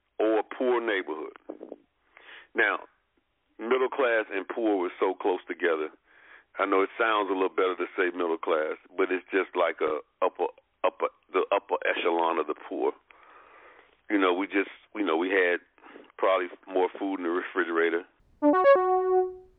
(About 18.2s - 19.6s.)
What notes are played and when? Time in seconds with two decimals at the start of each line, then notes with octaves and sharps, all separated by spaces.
18.42 D4
18.53 F#4
18.64 C#5
18.75 F#4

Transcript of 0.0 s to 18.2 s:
or poor neighborhood. Now, middle class and poor were so close together. I know it sounds a little better to say middle class, but it's just like a upper upper the upper echelon of the poor. You know, we just you know we had probably more food in the refrigerator,